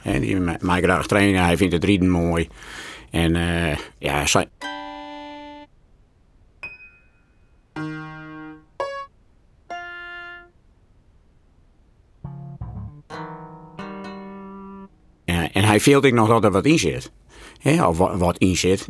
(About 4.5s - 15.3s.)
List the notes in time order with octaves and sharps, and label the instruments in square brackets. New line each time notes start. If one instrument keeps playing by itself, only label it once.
[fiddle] D4 [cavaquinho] G5 B5
[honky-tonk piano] D#7
D#3
C#5
[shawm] F4 [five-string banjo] F5
[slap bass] C#3 F3
A#1 G#2 E3 F3
C#2 G#2 F3 F#3
D3
[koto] D#3 E3 F#3
[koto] D#3 F#4 [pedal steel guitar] G3
[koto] F#4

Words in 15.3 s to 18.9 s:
en hij veelt ik nog dat er wat in zit. He, of wat, in zit.